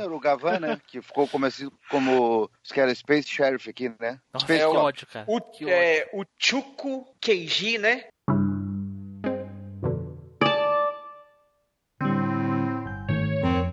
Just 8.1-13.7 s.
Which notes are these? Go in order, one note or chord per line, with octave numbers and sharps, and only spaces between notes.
G2 C#3 E4
G#3 C4
F2 B2 D3
G#4 D5 A5
A2 D3 G3 C4
G1 G6
G#2 D#3 A3 C#5
F1 F2 F3 C4 A#4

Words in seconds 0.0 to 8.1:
era o Gavan, né? Que ficou conhecido como. Acho que era Space Sheriff aqui, né? Nossa, Space que Cop. ódio, cara. O, Que é, o Chuko Keiji, né?